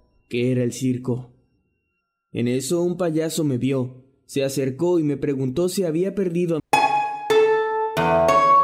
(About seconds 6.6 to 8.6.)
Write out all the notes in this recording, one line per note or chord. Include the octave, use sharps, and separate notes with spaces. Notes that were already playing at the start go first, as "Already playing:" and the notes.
G#5
A4
E2
C#5